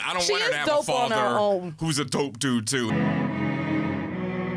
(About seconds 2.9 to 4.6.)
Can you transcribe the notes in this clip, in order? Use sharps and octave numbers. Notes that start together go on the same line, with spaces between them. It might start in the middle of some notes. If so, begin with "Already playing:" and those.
Already playing: F#2 C#3 E3 G#3 B3
F#2 C#3 E3 G#3 D#4
E2 B2 F#3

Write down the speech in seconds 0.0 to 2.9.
I don't She want her to is have a dope on her father own. who's a dope dude too.